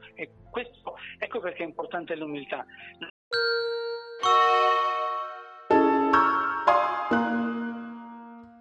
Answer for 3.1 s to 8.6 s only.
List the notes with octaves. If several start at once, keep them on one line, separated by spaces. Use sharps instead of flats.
A#4 F6 G6
F#4 A#4 D#5 C#6 E6
C#4 E4 G#4 A4 D#5
A#5 C#6 E6 F6 G6
D5 F5 G#5 C6 D#6
A#3 F#6